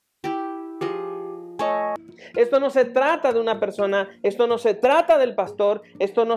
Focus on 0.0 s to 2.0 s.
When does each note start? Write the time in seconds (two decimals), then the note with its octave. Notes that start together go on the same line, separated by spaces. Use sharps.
0.24 E4 G4
0.81 F3 G4 G#4 D#5
1.59 A3 C#5 D#5 G#5